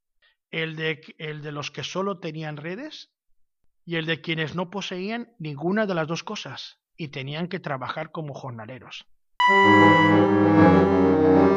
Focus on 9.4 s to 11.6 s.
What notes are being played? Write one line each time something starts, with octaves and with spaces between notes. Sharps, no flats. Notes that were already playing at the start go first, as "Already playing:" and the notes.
Already playing: B5
G3
G#2
E3
G#2
G3
G#2
E3
F#2
G3
F#2
D#3
F#2
G3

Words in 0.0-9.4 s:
el de, los que solo tenían redes y el de quienes no poseían ninguna de las dos cosas, y tenían que trabajar como jornaleros.